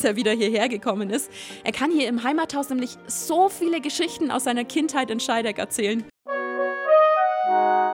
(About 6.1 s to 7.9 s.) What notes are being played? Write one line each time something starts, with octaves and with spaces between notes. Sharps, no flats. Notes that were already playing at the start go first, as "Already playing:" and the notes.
B3 F#4 C#5
C#5
D#5
F#5
G#3 D#4 F#4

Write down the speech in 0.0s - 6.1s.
er wieder hierher gekommen ist. Er kann hier im Heimathaus nämlich so viele Geschichten aus seiner Kindheit in Scheideck erzählen.